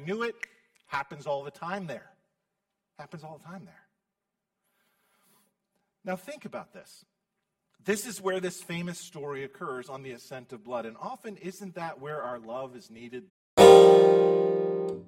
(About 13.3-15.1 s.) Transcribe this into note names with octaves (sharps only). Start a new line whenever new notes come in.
D#3 F3 G3 F4